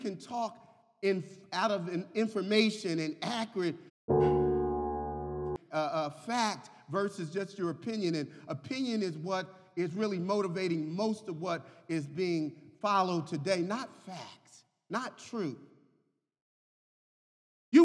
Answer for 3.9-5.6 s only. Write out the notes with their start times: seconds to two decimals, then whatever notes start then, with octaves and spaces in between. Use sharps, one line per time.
4.08 D2 D3 A#3